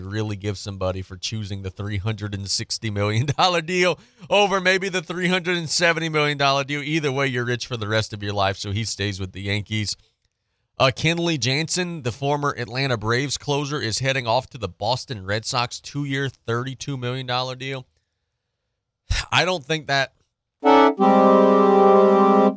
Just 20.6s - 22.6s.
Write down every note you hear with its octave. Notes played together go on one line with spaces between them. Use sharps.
C#4 D#4 A4 D5 E5 F#5
G3 G#3 C4 G4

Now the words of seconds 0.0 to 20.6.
really give somebody for choosing the three hundred and sixty million dollar deal over maybe the three hundred and seventy million dollar deal? Either way, you're rich for the rest of your life. So he stays with the Yankees. Uh, Kenley Jansen, the former Atlanta Braves closer, is heading off to the Boston Red Sox two-year, thirty-two million dollar deal. I don't think that